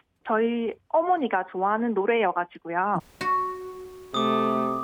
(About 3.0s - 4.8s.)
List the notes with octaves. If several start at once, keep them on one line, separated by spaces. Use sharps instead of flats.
F#4
C3 A3 D6 D#6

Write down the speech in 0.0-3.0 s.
저희 어머니가 좋아하는 노래여가지고요.